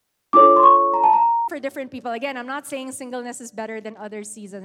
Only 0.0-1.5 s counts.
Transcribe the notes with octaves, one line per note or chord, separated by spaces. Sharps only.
D4 F4 A4 C#5 D6
C6
C#6
A#5
A5
A#5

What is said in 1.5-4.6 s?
for different people. Again, I'm not saying singleness is better than other seasons,